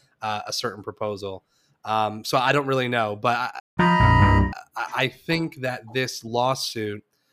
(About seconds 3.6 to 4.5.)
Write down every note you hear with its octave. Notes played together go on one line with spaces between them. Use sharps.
F3 D#5 A#5 B5
A#1 F2
C2 G2 G3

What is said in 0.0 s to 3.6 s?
uh, a certain proposal. Um, so I don't really know, but